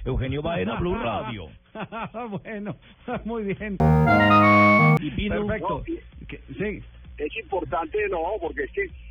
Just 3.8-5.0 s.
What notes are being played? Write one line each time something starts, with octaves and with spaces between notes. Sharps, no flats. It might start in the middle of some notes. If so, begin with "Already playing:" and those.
Already playing: D#2 D#3 A#3
G#2 G#3 F5
A#5
D#6
C#6
D#3 A#3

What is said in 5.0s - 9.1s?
Y Pino- Perfecto. No, y- Que- sí, es importante, no, porque es que